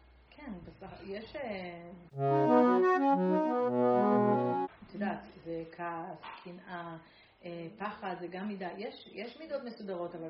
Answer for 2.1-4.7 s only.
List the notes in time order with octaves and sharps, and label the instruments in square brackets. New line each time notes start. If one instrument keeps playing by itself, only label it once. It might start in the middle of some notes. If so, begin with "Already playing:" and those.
[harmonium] C#3
D#4
B3
F#3
F#4
C#4
F#3
D#4
B3
B2
B3
G#3
B2
C#4
F#3